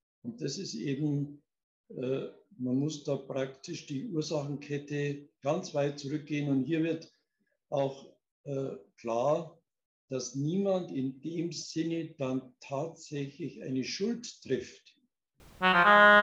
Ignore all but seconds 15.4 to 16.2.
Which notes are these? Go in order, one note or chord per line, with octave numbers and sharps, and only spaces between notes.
F#3
F3
G#3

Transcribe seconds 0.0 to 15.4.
Und das ist eben, äh, man muss da praktisch die Ursachenkette ganz weit zurückgehen. Und hier wird auch äh, klar, dass niemand in dem Sinne dann tatsächlich eine Schuld trifft,